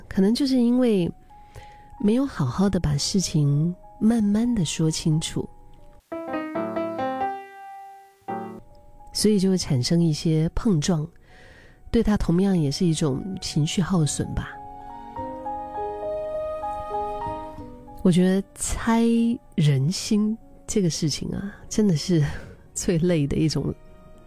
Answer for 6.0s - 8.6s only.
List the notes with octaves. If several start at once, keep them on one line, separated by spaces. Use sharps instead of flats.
E4
C4
D#4
A2 F#3 E4
E4
C4
G4
A2 F#3 G4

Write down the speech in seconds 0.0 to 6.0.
可能就是因为没有好好的把事情慢慢的说清楚，